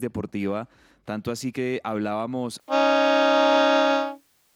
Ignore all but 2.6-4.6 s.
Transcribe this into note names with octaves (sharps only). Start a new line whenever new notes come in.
C#4 D#4